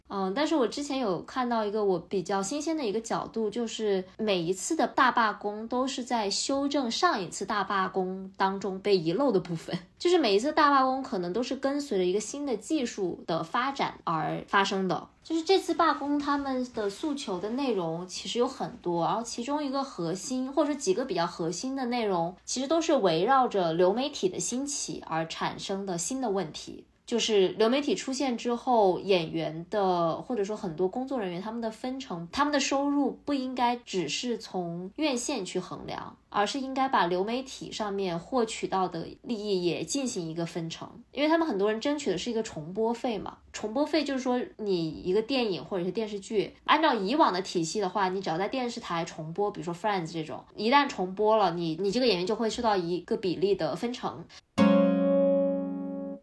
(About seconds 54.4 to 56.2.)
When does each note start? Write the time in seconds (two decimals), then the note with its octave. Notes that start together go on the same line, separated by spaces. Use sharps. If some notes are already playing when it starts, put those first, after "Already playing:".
54.58 F#3 G#3 C#4 C5 C#5 F5